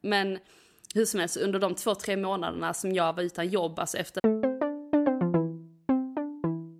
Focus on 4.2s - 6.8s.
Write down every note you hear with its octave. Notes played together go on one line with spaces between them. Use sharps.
A3 A4
C4 C5
D4 D5
D4 D5
C4 C5
F3 F4
E3 E4
C4
D4
E3 E4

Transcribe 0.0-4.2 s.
Men hur som helst, under de två, tre månaderna som jag var utan jobb, alltså efter